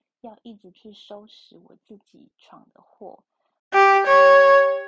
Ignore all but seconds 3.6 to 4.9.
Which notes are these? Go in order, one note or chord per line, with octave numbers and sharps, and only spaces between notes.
G4
C#5